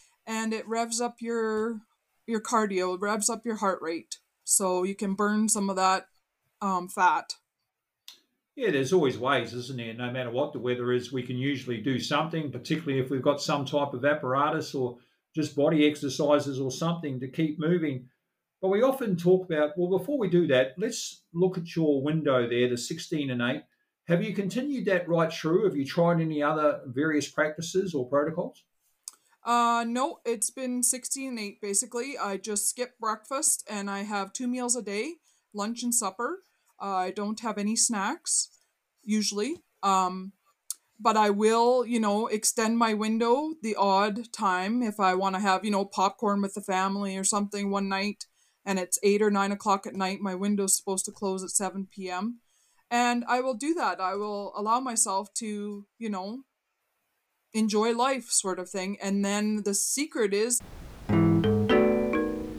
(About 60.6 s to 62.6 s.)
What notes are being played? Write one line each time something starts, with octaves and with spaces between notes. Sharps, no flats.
G#2 E3
G#2 A4
A3 B3 D4 F#4 A4
D#4 A#4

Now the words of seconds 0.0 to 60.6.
And it revs up your your cardio, revs up your heart rate. So you can burn some of that um, fat. Yeah, there's always ways, isn't there? No matter what the weather is, we can usually do something, particularly if we've got some type of apparatus or just body exercises or something to keep moving. But we often talk about, well, before we do that, let's look at your window there, the 16 and 8. Have you continued that right through? Have you tried any other various practices or protocols? Uh, no, it's been 16 and 8 basically. I just skip breakfast and I have two meals a day, lunch and supper. I don't have any snacks usually. Um, but I will, you know, extend my window the odd time if I want to have, you know, popcorn with the family or something one night and it's eight or nine o'clock at night. My window's supposed to close at 7 p.m. And I will do that. I will allow myself to, you know, enjoy life sort of thing. And then the secret is